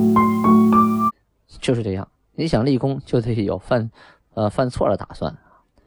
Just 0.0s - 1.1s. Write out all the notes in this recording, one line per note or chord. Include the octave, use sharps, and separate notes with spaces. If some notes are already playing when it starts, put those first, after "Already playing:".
Already playing: A2 F#3 A3
C6
A2 F#3 A3 C#6
D6